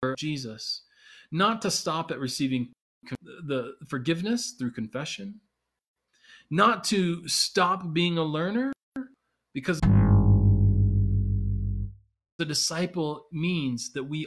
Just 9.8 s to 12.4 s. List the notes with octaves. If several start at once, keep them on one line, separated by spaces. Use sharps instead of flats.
G#1 G2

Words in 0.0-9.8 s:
Jesus, not to stop at receiving the forgiveness through confession, not to stop being a learner, because